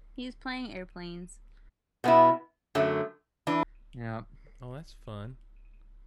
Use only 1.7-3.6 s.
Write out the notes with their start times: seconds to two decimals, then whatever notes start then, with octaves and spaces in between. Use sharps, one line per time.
2.04 B2 B3 E4
2.75 F#2 D3 F#3 A3
3.47 E3 D4